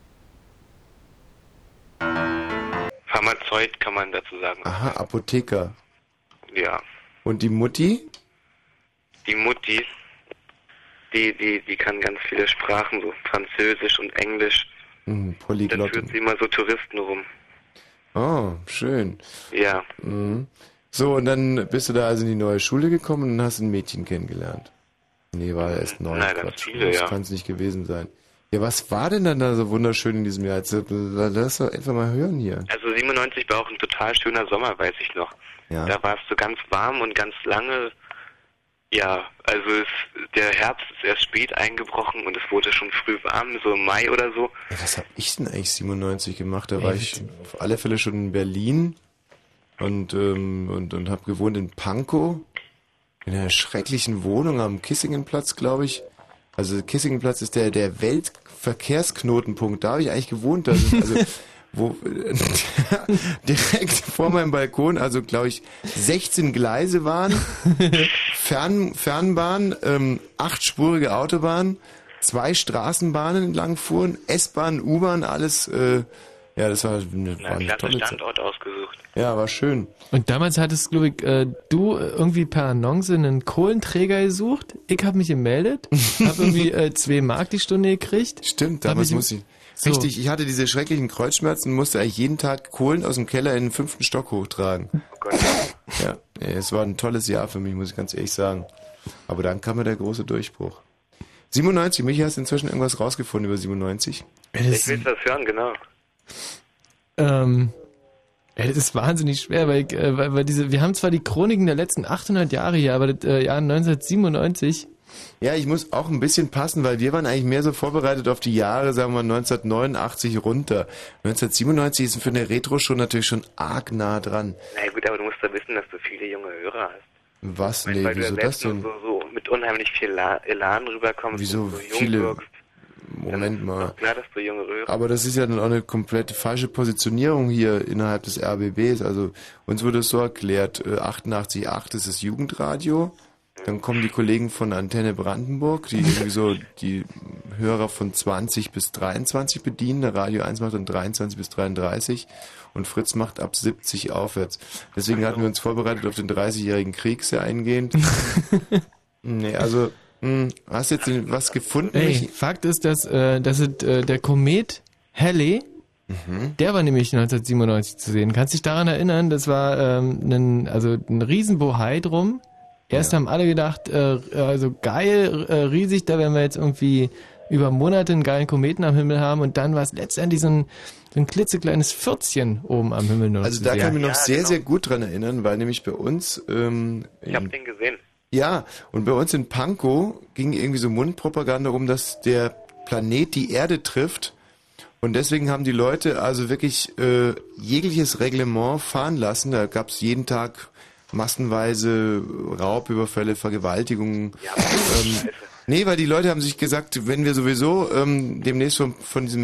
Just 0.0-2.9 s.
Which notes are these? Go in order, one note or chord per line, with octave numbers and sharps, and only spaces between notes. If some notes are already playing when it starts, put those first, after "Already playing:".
E2
E2
A3
F2